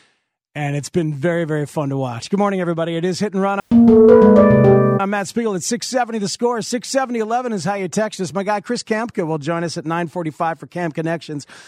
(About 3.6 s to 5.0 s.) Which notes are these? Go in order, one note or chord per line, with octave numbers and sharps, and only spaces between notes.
A#3
A3
B4
G#3
D5
C3
G4